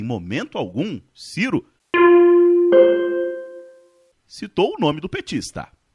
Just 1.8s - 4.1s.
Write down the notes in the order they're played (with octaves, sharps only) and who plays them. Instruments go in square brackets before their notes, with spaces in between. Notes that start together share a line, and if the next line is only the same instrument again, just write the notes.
[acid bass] F4
[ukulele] C5